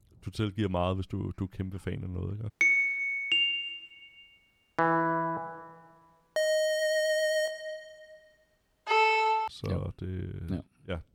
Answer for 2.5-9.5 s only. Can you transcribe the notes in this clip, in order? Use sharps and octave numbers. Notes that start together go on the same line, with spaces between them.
C#7
F7
E3
D#5
A4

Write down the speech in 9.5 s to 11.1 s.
Så Jo. det, Ja. ja. ja,